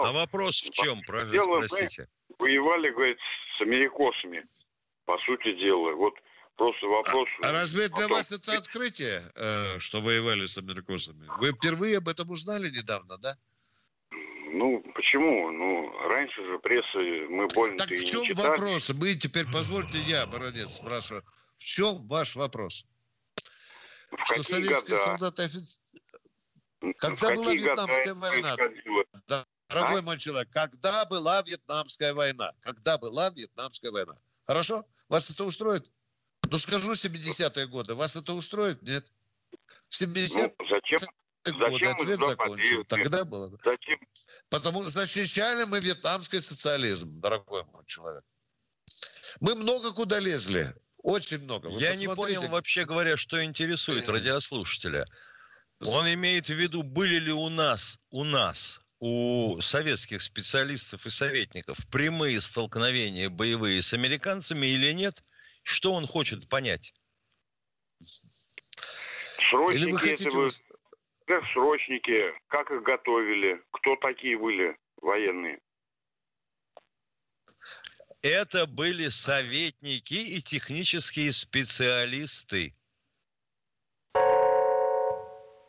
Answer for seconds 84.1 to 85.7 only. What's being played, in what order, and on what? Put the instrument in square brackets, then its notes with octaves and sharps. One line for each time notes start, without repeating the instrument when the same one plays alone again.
[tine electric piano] A4 C5 C#5 F#5 A#5